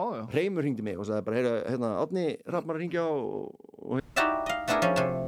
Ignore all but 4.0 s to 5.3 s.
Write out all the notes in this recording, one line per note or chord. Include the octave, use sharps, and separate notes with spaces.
D#4 E4 F#4 G4 D5 E5
D#5 F5
A3 B3 D4 E4 G#4 A#4
F3 C#4
C3 A3